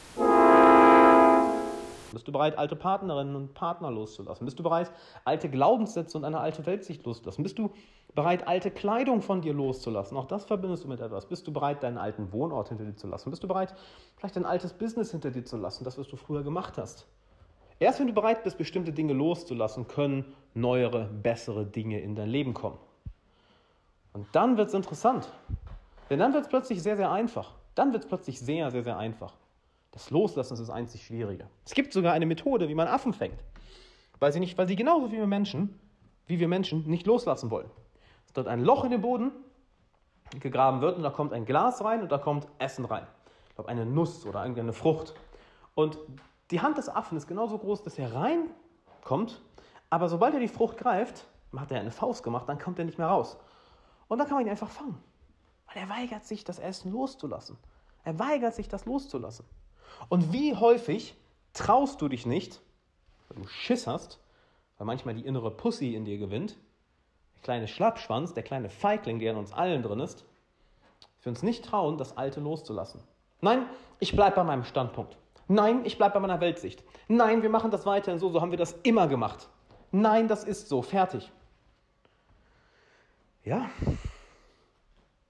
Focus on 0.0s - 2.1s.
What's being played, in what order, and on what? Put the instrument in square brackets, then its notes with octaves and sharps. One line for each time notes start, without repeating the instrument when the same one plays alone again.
[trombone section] A3 A#3 C4 E4 F4 G#4